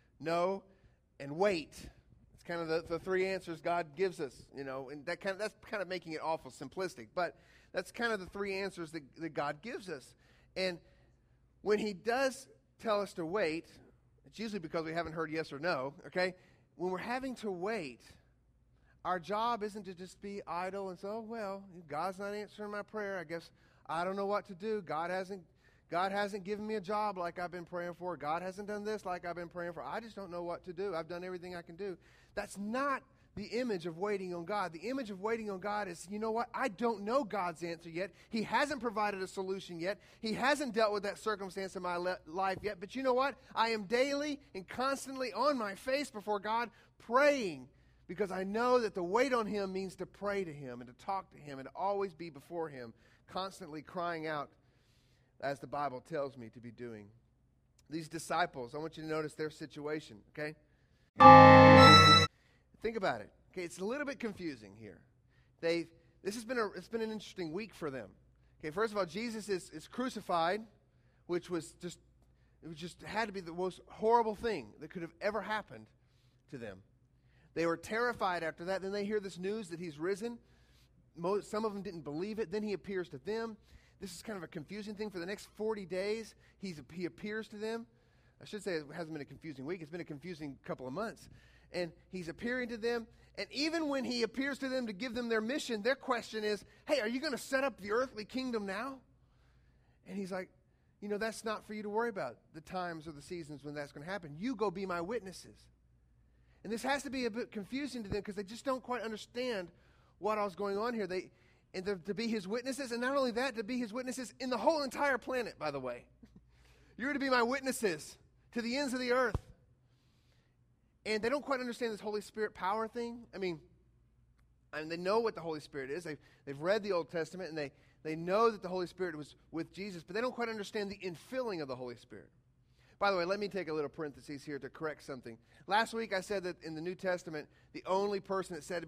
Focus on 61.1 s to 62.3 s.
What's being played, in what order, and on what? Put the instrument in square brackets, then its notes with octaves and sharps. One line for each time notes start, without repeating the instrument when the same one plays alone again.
[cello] G2 D#3 [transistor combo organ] C4 A5 [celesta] G#5 D6
[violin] E6 B6